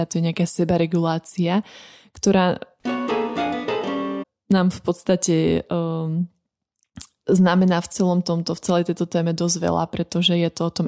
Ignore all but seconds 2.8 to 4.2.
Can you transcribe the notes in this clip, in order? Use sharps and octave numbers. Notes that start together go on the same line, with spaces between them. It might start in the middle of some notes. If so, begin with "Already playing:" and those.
B3 F#4 C#5
A#3 D#4 G#4 A4 B4 G#5
F2 D4 F5 F#5 G#5
B3
G#4 A4 B4 C5 D#5 A#5
G3 C#4